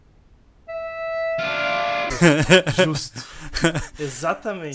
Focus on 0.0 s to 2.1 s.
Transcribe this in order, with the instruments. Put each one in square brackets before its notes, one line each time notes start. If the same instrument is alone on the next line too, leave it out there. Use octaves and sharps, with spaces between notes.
[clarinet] E5
[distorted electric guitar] D4 F4
[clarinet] F5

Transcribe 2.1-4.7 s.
Justo. Exatamente.